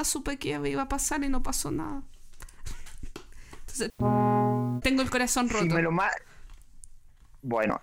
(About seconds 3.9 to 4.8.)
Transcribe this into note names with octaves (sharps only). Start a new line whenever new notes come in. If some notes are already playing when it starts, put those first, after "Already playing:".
B2 G#3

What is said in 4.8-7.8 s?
tengo el corazón si roto. me lo bueno,